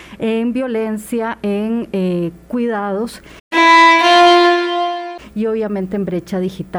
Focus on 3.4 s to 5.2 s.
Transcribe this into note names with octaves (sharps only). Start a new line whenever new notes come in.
E4
F4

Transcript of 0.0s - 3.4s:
en violencia, en eh, cuidados